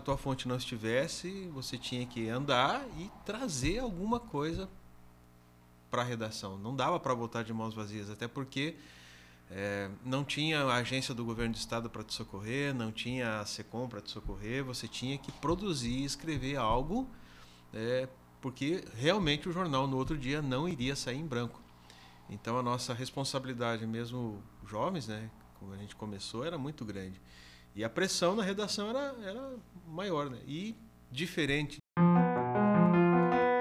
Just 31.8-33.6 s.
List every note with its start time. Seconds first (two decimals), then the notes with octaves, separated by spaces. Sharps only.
31.97 F3
32.16 B3
32.36 B2
32.55 G#3
32.74 F3
32.93 F4
33.13 B3
33.32 B3